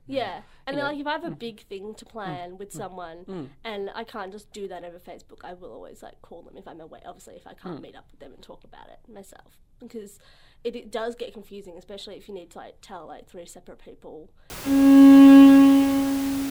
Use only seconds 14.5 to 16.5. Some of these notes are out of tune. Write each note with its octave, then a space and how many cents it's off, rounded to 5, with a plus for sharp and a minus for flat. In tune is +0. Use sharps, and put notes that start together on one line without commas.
C#4 -15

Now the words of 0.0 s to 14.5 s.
Yeah, and then, know, like if I have a mm. big thing to mm, plan with mm, someone, and I can't just do that over Facebook, I will always like call them if I'm away. Obviously, if I can't meet up with them and talk about it myself, because it, it does get confusing, especially if you need to like tell like three separate people